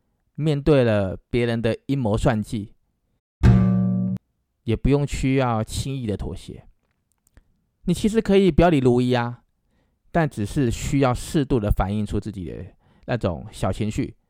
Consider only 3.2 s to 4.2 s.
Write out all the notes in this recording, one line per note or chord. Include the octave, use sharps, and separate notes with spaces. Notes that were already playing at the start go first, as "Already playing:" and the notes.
A#2 F#3